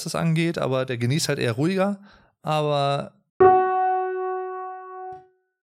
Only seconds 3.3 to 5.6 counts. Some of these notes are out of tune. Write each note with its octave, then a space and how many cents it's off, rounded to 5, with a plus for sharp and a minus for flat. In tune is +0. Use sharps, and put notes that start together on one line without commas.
F#4 +10